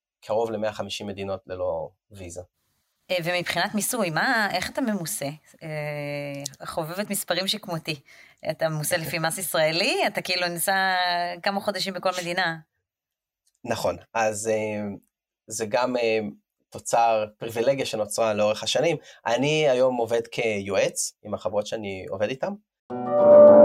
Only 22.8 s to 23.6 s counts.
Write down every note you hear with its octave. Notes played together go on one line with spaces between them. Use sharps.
B2
D5 D#5
A2 D#3 G3 A#4
C3 D4 G4 F#5
G2 A#2 C#3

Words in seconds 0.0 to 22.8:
קרוב ל-150 מדינות ללא ויזה. אה, ומבחינת מיסוי, מה, איך אתה ממוסה? אה, חובבת מספרים שכמותי. אתה ממוסה לפי מס ישראלי? אתה כאילו ניסה כמה חודשים בכל מדינה. נכון, אז אה, זה גם תוצר, פריבילגיה שנוצרה לאורך השנים. אני היום עובד כיועץ עם החברות שאני עובד איתן,